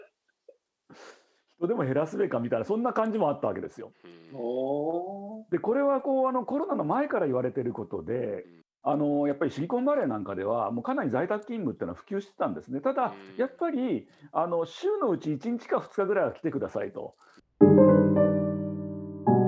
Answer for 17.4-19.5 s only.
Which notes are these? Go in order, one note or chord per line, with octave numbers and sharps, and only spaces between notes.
G2 D#3 G3 G#4
C5
B4
D5
B2 G3 G#5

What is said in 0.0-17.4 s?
人でも減らすべかみたいな、そんな感じもあったわけですよ。で、これはこうあのコロナの前から言われてることで、あのやっぱりシリコンバレーなんかでは、もうかなり在宅勤務っていうのは普及してたんですね。ただ、やっぱりあの週のうち1日か2日ぐらいは来てくださいと。